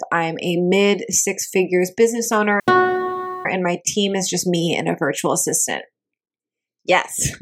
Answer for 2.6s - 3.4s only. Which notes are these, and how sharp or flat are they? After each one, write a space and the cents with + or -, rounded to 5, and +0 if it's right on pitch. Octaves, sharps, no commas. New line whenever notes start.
F#4 -10